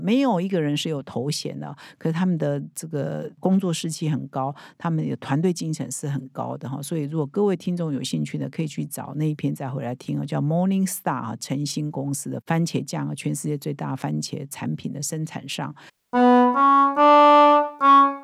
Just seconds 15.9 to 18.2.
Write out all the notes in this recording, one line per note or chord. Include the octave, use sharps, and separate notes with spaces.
B3
C#4
D4
C#4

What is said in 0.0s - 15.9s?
没有一个人是有头衔的。可是他们的这个工作士气很高，他们的团队精神是很高的哈。所以，如果各位听众有兴趣的，可以去找那一篇再回来听啊，叫 Morning Star 啊，晨星公司的番茄酱啊，全世界最大番茄产品的生产商。